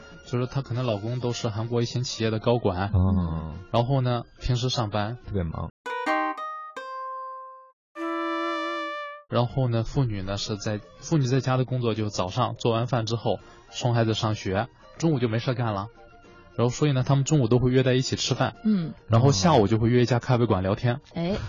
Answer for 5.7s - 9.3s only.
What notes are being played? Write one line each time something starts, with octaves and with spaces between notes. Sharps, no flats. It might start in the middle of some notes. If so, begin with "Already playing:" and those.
A#4 B4
D#4 G4 C6 C#6
D#5
C5
E4 D5